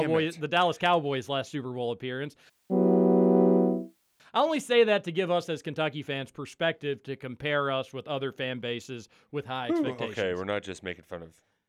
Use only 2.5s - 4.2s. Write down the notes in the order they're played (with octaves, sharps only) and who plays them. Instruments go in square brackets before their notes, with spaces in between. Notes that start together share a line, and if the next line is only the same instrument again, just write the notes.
[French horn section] F#3 B3 E4 G4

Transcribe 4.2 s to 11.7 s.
I only say that to give us as Kentucky fans perspective to compare us with other fan bases with high expectations. Okay, we're not just making fun of